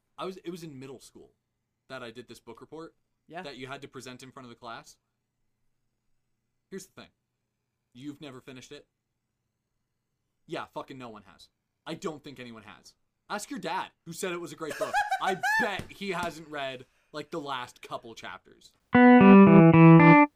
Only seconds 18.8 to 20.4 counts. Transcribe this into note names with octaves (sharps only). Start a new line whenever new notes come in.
B3
G3
E3
E3
D4